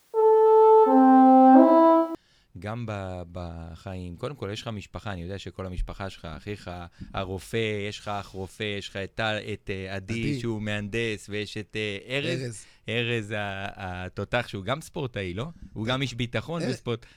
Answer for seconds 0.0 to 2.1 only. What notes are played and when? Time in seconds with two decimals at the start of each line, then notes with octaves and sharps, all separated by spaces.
0.15 A4
0.87 C4
1.57 E4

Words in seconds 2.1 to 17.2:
גם בחיים. קודם כל, יש לך משפחה, אני יודע שכל המשפחה שלך, אחיך הרופא, יש לך אח רופא, יש לך את, את אה, עדי, שהוא מהנדס, ויש את אה, ארז. ארז. ארז התותח, שהוא גם ספורטאי, לא? הוא גם איש ביטחון וספורט.